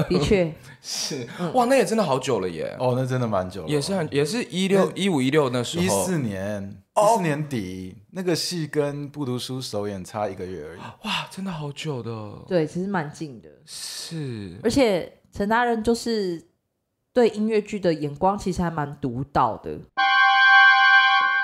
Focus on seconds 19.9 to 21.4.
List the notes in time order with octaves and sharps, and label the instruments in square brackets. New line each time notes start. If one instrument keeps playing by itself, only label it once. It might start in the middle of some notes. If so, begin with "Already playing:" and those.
[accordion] G5 C6 C#6 F#6 G6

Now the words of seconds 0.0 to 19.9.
的确是哇，那也真的好久了耶。哦，那真的蛮久了，也是很也是一六一五一六那时候，一四年。一四，年底那个戏跟不读书首演差一个月而已。哇，真的好久的。对，其实蛮近的。是，而且陈大人就是对音乐剧的眼光其实还蛮独到的。